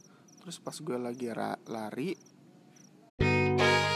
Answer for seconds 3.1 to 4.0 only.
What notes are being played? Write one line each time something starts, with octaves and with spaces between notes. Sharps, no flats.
G2 D3 B3 D#4 F#4
G#3 G#4 A#4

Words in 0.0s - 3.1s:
terus pas gue lagi ra- lari